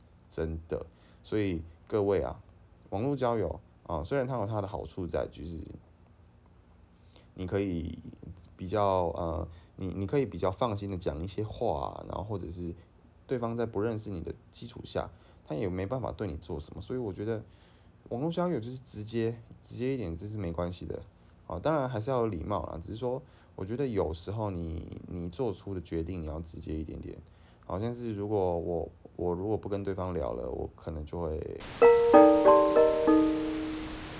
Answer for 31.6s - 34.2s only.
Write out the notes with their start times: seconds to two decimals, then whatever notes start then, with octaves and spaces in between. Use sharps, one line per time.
31.82 A#4 F5 A#5
32.14 D#4 A4 D5 G5 A#5
32.45 G4 D5 A5 C6
32.76 A#4 D#5 A#5
33.07 D#4 A4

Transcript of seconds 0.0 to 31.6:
真的。所以各位啊，网络交友啊，虽然它有它的好处在，就是。你可以比较呃，你你可以比较放心的讲一些话，然后或者是对方在不认识你的基础下，他也没办法对你做什么，所以我觉得网络交友就是直接直接一点，这是没关系的。啊，当然还是要有礼貌啦，只是说我觉得有时候你你做出的决定你要直接一点点，好像是如果我我如果不跟对方聊了，我可能就会